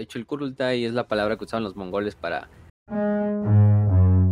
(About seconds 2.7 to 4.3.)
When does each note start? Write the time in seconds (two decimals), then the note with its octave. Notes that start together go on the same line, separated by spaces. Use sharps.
2.95 G#3
3.41 G#2
3.87 F#2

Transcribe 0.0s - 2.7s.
hecho el Kurultai es la palabra que usaban los mongoles para